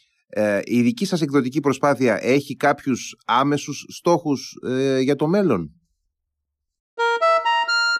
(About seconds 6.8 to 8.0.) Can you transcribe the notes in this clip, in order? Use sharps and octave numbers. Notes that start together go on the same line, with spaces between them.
A#4
E5
A#5
F6